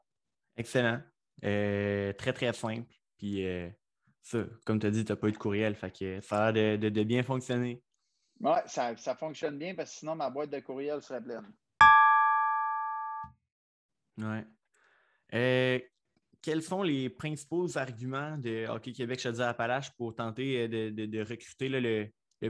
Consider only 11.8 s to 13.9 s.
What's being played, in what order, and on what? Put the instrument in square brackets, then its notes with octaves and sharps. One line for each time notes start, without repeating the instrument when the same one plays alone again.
[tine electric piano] A5 D6 G#6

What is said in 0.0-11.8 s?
Excellent. Euh, très, très simple. Puis comme tu as dit, tu n'as pas eu de courriel, fait que ça a l'air de, bien fonctionner. Oui, ça, fonctionne bien parce que sinon ma boîte de courriel serait pleine.